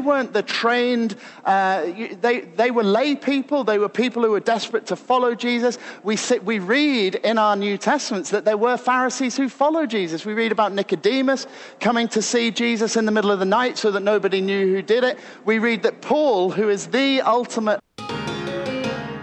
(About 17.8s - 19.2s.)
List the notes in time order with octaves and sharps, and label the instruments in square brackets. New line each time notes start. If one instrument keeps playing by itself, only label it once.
[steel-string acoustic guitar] G#4
[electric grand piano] D#2 C#3 G#3 D#4 [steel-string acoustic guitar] A#4
[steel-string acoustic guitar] F4
C#4
C4
[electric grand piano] D#2 C#3 G#3 D#4 [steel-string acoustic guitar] A#3